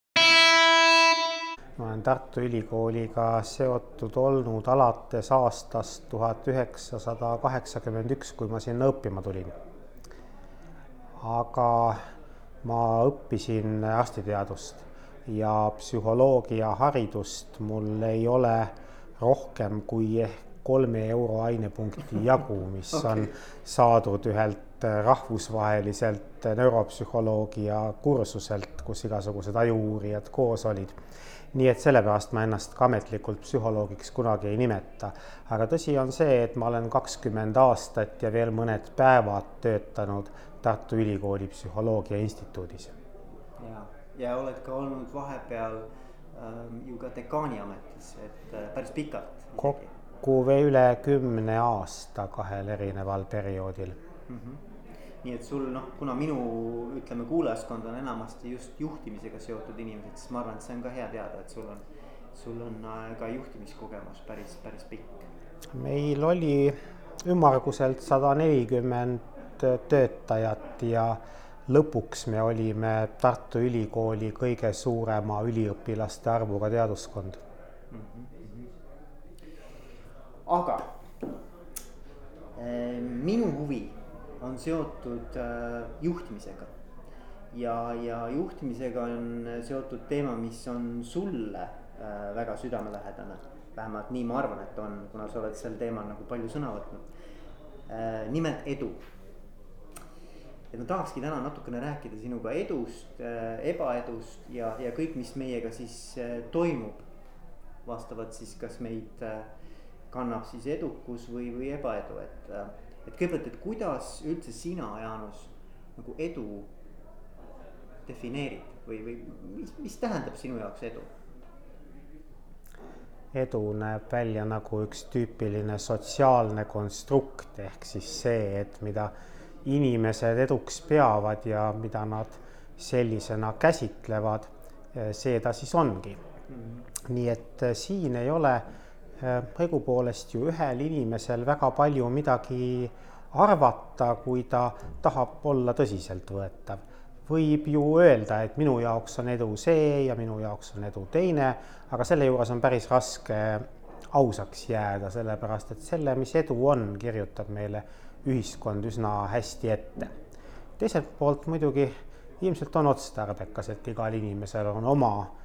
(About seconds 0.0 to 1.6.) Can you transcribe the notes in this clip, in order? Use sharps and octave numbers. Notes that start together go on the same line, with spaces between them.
E4